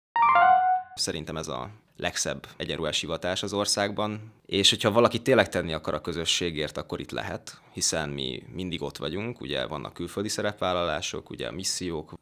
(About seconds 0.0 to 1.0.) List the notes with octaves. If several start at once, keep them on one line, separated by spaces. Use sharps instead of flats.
A#5
D6
C6
F5
F#5